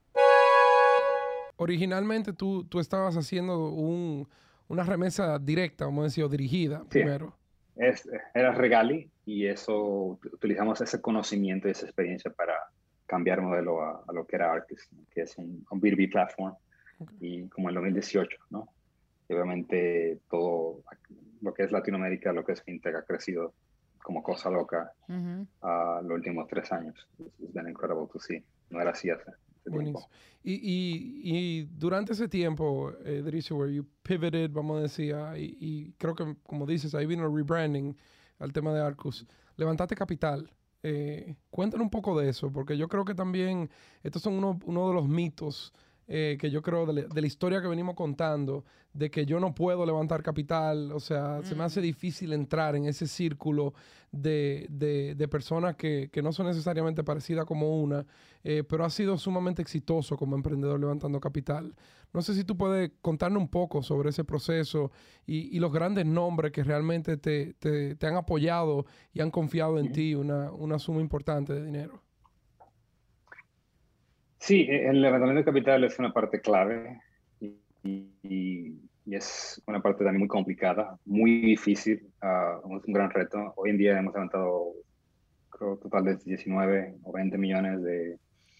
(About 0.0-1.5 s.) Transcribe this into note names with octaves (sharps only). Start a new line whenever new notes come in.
B4 C#5 G#5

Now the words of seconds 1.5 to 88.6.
Originalmente tú, tú estabas haciendo un, una remesa directa, vamos a decir, dirigida primero. Es, era Regali y eso utilizamos ese conocimiento y esa experiencia para cambiar modelo a, lo que era Arcus, que es un, un B2B platform, y como en 2018, ¿no? obviamente todo lo que es Latinoamérica, lo que es fintech ha crecido como cosa loca a los últimos tres años. Es been incredible to see. No era así hace. Buenísimo. Y, y, y, durante ese tiempo, eh, where you pivoted, vamos a decir, ah, y, creo que, como dices, ahí vino el rebranding al tema de Arcus. Levantaste capital. Eh, cuéntanos un poco de eso, porque yo creo que también estos son uno, uno de los mitos eh, que yo creo de, la historia que venimos contando, de que yo no puedo levantar capital, o sea, se me hace difícil entrar en ese círculo de, de, personas que, que, no son necesariamente parecidas como una, eh, pero ha sido sumamente exitoso como emprendedor levantando capital. No sé si tú puedes contarnos un poco sobre ese proceso y, y los grandes nombres que realmente te, te, te, han apoyado y han confiado en ti una, una suma importante de dinero. Sí, e, el levantamiento de capital es una parte clave y, es una parte también muy complicada, muy difícil, uh, es un gran reto. Hoy en día hemos levantado, creo, total de 19 o 20 millones, de,